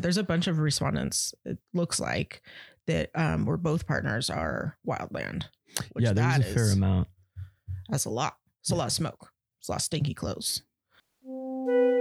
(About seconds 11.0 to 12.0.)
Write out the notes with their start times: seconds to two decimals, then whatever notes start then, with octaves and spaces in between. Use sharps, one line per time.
11.24 C4
11.66 B4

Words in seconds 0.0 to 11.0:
There's a bunch of respondents. It looks like that um, where both partners are wildland. Which yeah, there's that a fair amount. That's a lot. It's a lot of smoke. It's a lot of stinky clothes.